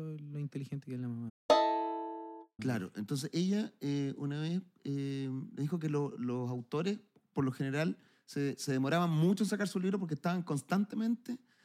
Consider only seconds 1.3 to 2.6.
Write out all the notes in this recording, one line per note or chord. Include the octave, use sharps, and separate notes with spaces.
E4 A4 D#5